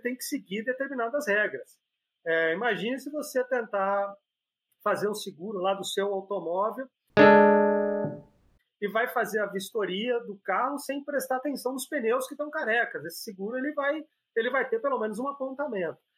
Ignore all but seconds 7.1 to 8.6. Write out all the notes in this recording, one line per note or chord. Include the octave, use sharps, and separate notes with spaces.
G#3 D4 A4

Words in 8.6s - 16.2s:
e vai fazer a vistoria do carro sem prestar atenção nos pneus que estão carecas. Esse seguro ele vai, ele vai ter pelo menos um apontamento.